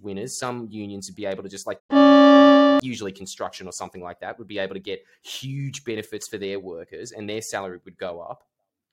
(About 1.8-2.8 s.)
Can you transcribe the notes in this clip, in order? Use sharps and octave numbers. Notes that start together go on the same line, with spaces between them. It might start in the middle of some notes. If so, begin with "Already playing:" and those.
C#4 D5